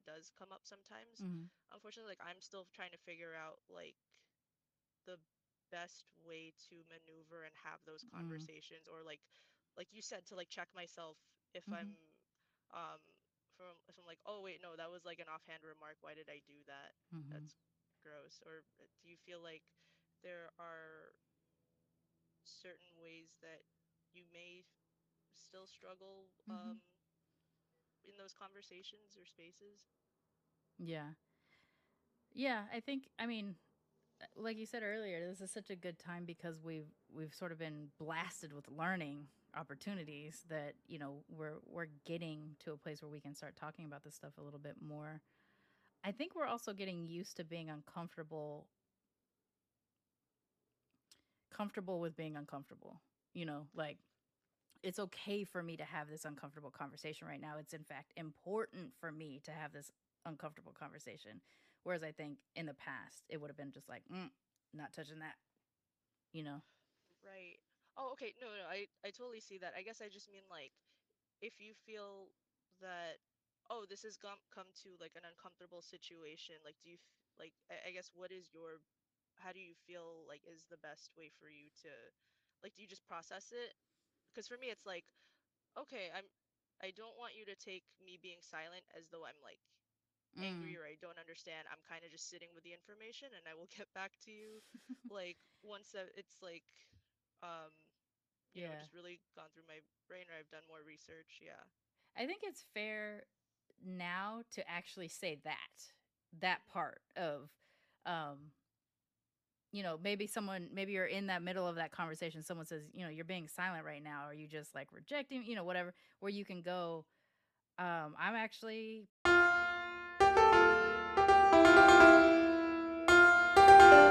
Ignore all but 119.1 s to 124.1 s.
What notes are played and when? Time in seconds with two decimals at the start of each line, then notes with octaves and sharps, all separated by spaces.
119.25 F4
120.20 G4
120.37 A4
120.53 F4
121.17 G4
121.28 G4
121.53 E4
121.65 F4
121.77 G4
121.88 F4
122.00 E4
123.08 F4
123.57 G4
123.68 G4
123.80 F4
123.92 D4